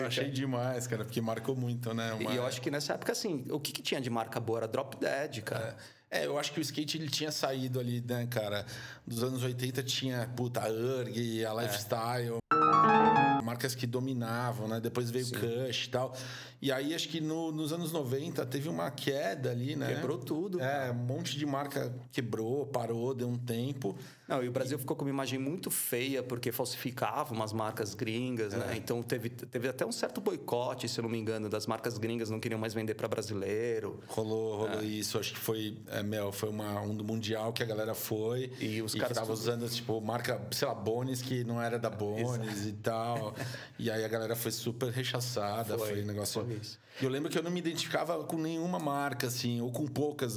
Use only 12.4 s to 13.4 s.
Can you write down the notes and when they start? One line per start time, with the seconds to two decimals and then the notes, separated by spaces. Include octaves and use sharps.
12.51 D#3 E6
12.62 D#6
12.67 G#1
12.73 C#6
12.84 A3
12.89 G#5
12.94 A5
13.00 D#2
13.05 A5
13.16 C#3 G#5